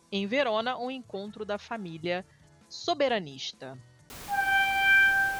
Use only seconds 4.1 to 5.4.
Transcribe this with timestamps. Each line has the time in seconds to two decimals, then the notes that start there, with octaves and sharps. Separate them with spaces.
4.31 G5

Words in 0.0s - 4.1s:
em Verona um encontro da família soberanista.